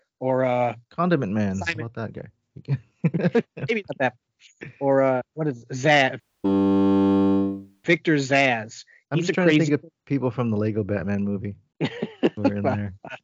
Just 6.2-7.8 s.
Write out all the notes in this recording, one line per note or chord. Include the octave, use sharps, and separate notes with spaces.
G2